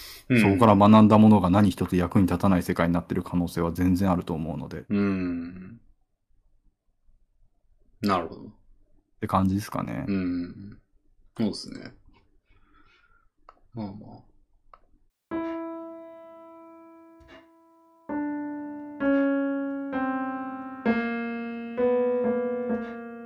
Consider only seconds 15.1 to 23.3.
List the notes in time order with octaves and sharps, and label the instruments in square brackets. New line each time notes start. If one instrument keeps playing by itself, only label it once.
[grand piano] E4
D4
C#4
C4
A#3
B3
A#3
A#3